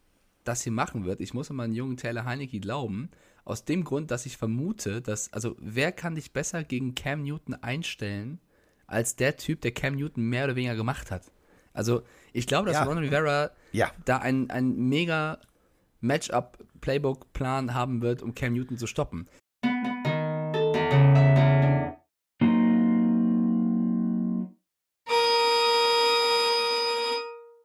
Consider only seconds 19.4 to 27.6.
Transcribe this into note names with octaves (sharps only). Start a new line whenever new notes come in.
B3
B3
D#3
A4
E2
C#3
E5
E2
D4
F#3 A#3 C4 D#4 F4
A#4 D#6